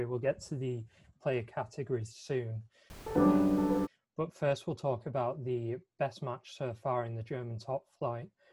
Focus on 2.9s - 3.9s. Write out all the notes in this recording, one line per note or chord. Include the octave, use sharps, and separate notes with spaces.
A4
F#2 D3 G3 B3 D4 B4
A4
B4